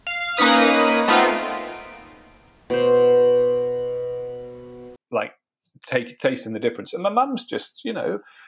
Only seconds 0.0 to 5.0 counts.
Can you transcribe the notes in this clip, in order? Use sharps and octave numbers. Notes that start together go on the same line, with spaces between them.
F5
A#3 C#4 D#4 B4 D#6
A3 B3 C4 D#4 F4
D7
B2 C5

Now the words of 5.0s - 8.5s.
like take, tasting the difference, and my mum's just, you know,